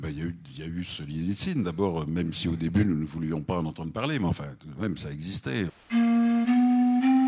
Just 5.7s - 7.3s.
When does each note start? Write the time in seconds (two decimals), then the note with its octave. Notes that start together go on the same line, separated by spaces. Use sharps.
5.91 A#3
6.46 B3
7.01 C4